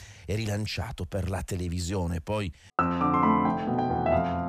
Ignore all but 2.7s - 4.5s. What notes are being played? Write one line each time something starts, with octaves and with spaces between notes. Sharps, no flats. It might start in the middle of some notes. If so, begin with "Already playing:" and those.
F2 E6
D3 D6
C6
A3 B5
F1 G5
B2
G5
E2
E5
F2 F5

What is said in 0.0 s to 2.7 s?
e rilanciato per la televisione. Poi